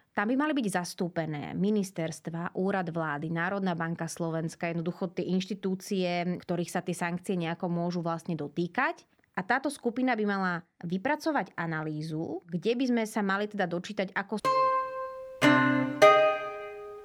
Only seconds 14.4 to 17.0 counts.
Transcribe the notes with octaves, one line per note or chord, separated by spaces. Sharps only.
C5
C3 C4 D4
G#4 D#5 G5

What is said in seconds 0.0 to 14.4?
Tam by mali byť zastúpené ministerstva, úrad vlády, Národná banka Slovenska, jednoducho tie inštitúcie, ktorých sa tie sankcie nejako môžu vlastne dotýkať. A táto skupina by mala vypracovať analýzu, kde by sme sa mali teda dočítať, ako